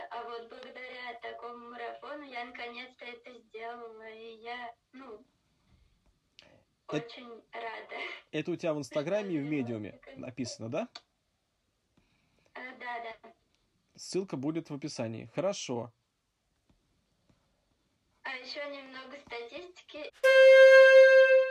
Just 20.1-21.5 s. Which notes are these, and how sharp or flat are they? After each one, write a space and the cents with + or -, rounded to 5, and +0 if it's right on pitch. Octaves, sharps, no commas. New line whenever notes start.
C5 +20